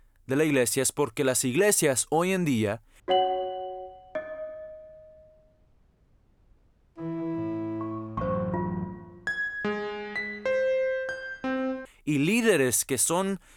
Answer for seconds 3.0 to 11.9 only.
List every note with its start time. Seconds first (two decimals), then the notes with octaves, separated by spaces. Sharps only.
3.08 F#4 C#5 F#5 F#7
4.15 D#5
6.98 E3 E4
7.33 A2
7.81 C#6
8.17 A1 F#2 C5 C#6
8.54 F4
9.27 G#6
9.64 G#3
10.16 B6
10.45 C5
11.09 G6
11.44 C4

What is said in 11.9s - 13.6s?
y líderes que son